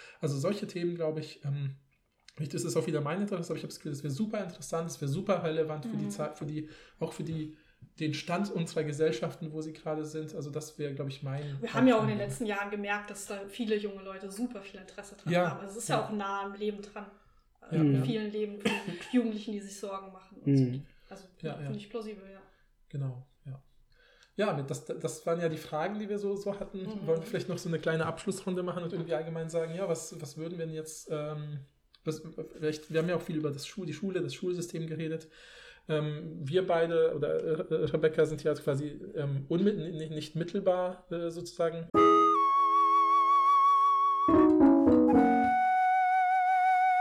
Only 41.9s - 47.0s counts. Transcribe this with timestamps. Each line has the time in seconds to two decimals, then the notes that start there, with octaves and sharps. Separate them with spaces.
41.94 E4 G#4 D#6
42.35 C#6
44.28 E4
44.34 D#4 F#4
44.60 C#4 E4
44.86 B3 D#4
45.08 G#5
45.13 A#3 C#4 F#5